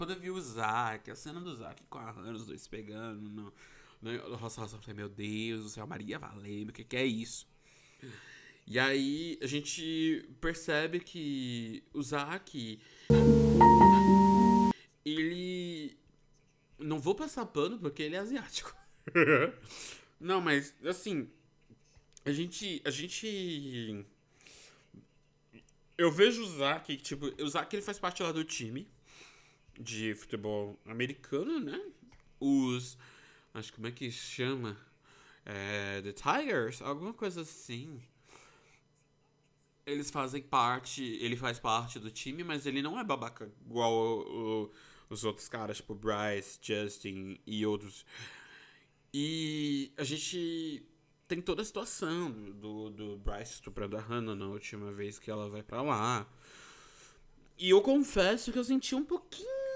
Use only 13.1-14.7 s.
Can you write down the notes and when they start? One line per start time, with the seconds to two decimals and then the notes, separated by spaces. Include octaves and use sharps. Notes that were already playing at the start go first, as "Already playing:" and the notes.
Already playing: D2 A#4
13.21 A#4
13.27 A3
13.54 F3
13.61 A#5
13.80 G3 A#5
14.07 G3
14.34 A#3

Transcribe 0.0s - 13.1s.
Quando eu vi o Zack, a cena do Zack com a Hannah, os dois pegando no, no Roça Roça, eu falei, meu Deus do céu, Maria Valendo, o que, que é isso? E aí a gente percebe que o Zack,